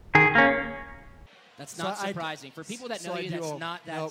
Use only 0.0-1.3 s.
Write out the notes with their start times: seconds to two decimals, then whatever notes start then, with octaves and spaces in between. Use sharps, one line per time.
0.15 D#3 G#4
0.35 A#3 C#4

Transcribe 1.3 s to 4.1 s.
That's So not I- surprising. For people that know I you, that's not that nope.